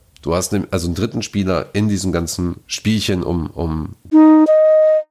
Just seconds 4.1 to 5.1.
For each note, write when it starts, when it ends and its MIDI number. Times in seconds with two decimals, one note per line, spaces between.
4.12 4.44 63
4.47 4.98 75